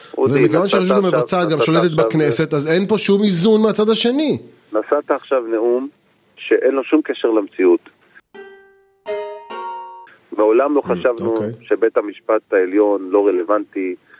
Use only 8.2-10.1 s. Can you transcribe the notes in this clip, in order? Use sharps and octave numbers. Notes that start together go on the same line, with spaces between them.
G4
G#4 D#5 F5 A#5
F#4 A#4 C5 A#5